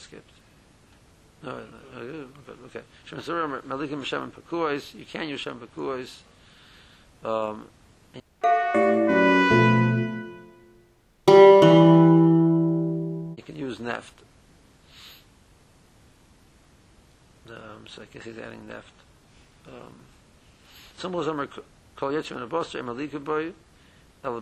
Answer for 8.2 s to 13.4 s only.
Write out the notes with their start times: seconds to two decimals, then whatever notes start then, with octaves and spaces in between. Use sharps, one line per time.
8.44 F#4 A4 F5
8.74 A2 G4 D5
9.09 F#2 B4
9.50 B2 F3 A3
11.28 G3
11.62 E3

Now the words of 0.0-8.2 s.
skipped. No, no, okay. Shem Zuri Amr Malikim and Shem Pakuais. You can use Shem Pakuais. Um, and